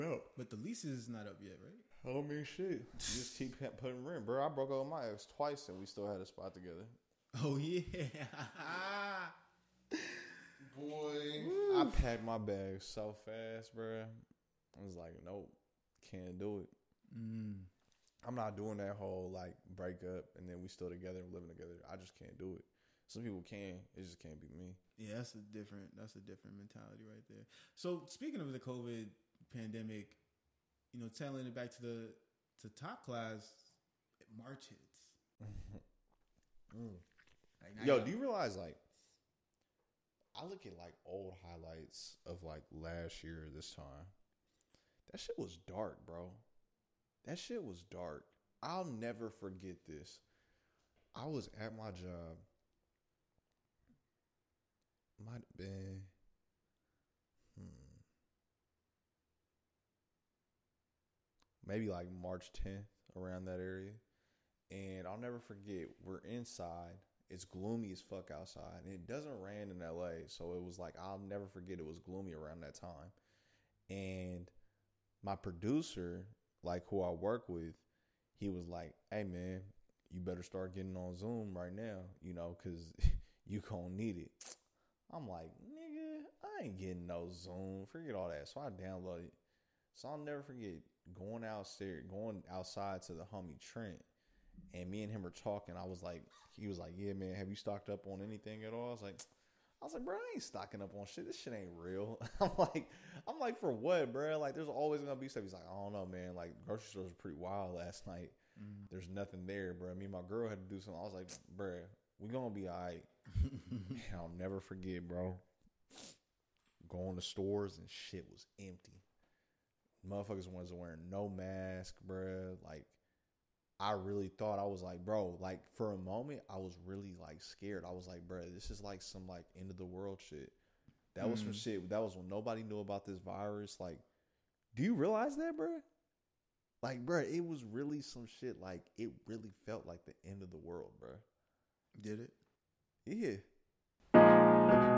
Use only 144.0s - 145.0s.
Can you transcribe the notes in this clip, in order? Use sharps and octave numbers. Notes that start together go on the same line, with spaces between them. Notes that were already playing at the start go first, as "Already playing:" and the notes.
A#2 F3 G#3 D#4 G#4
B2 G#3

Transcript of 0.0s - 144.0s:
out. but the lease is not up yet, right? I mean, shit. You just keep putting rent, bro. I broke up with my ex twice, and we still had a spot together. Oh yeah. Boy, I packed my bag so fast, bro. I was like, nope, can't do it. mm. I'm not doing that whole like break up and then we still together and living together. I just can't do it. Some people can. It just can't be me. Yeah, that's a different that's a different mentality right there. So speaking of the COVID pandemic, you know, telling it back to the to top class, March hits. Like, Yo, do you realize like I look at like old highlights of like last year this time. That shit was dark, bro. That shit was dark. I'll never forget this. I was at my job. Might have been hmm. Maybe like March 10th around that area. And I'll never forget, we're inside. It's gloomy as fuck outside. And it doesn't rain in LA. So it was like, I'll never forget it was gloomy around that time. And my producer, like who I work with, he was like, hey man, you better start getting on Zoom right now, you know, because you gonna need it. I'm like, nigga, I ain't getting no Zoom. Forget all that. So I downloaded. So I'll never forget going outstairs, going outside to the homie Trent, and me and him were talking. I was like, he was like, yeah, man, have you stocked up on anything at all? I was like, I was like, bro, I ain't stocking up on shit. This shit ain't real. I'm like, I'm like, for what, bro? Like, there's always gonna be stuff. He's like, I don't know, man. Like, grocery stores were pretty wild last night. Mm-hmm. There's nothing there, bro. Me and my girl had to do something. I was like, bro, we gonna be all right. I'll never forget, bro. Going to stores and shit was empty. Motherfuckers wasn't wearing no mask, bro. Like, I really thought I was like, bro, like for a moment, I was really like scared. I was like, bro, this is like some like end of the world shit. That was some mm. shit. That was when nobody knew about this virus. Like, do you realize that, bro? Like, bro, it was really some shit. Like, it really felt like the end of the world, bro. did it? Yeah.